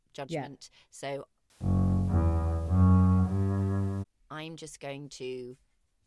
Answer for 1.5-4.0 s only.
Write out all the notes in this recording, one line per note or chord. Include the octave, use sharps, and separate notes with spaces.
F#1
E2
F#2
G2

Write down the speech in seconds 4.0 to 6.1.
I'm just going to